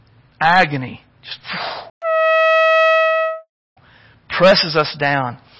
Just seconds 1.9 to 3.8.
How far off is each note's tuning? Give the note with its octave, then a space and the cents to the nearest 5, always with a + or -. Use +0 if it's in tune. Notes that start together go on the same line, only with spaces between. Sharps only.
E5 -40